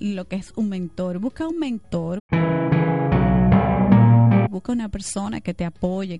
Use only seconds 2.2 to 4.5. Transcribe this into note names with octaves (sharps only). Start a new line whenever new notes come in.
C#3 E3
C#3 E3
B1 F#3
B1 G3
A#2 A#3
A#2 G3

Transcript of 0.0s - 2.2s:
lo que es un mentor. Busca un mentor,